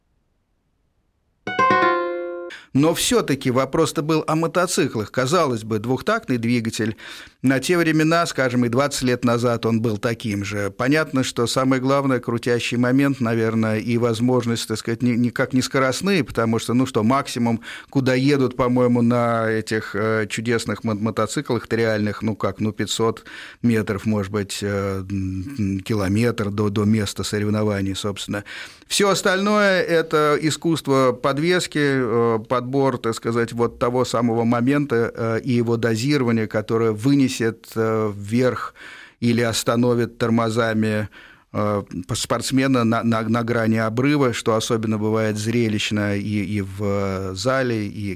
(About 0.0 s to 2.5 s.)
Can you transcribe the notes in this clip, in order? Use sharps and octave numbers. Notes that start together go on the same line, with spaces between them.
F#5
C5
F#4
F4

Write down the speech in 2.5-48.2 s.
Но все таки вопрос-то был о мотоциклах. Казалось бы, двухтактный двигатель, на те времена, скажем, и 20 лет назад он был таким же. Понятно, что самое главное, крутящий момент, наверное, и возможность, так сказать, никак не скоростные, потому что, ну что, максимум, куда едут, по-моему, на этих э, чудесных мотоциклах реальных, ну как, ну 500 метров метров, может быть, э, километр до, до места соревнований, собственно. Все остальное– это искусство подвески, э, подбор, так сказать, вот того самого момента э, и его дозирования, которое вынесет вверх или остановит тормозами спортсмена на, на, на грани обрыва, что особенно бывает зрелищно и, и в зале, и,